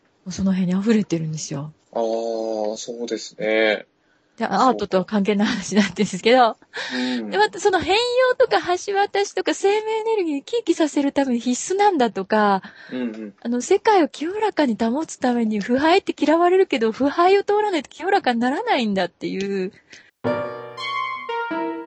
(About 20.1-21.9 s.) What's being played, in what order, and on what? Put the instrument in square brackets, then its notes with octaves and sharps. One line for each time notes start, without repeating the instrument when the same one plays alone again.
[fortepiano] B2 A#4 D5
[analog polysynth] C6 C#6
A#4
[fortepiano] E4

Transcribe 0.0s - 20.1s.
ん。その辺に溢れてるんですよ。ああ、そうですね。で、アートとは関係ない話になってるんですけど、うん。で、またその変容とか橋渡しとか生命エネルギーを生き生きさせるために必須なんだとか、うんうん。あの、世界を清らかに保つために腐敗って嫌われるけど、腐敗を通らないと清らかにならないんだっていう、